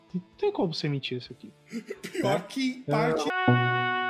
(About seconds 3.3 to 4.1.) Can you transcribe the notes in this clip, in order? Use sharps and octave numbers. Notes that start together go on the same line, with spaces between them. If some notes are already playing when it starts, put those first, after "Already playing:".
Already playing: F#4
B2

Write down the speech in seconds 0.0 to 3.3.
Não tem como ser mentira isso aqui. Pior é. que em parte é.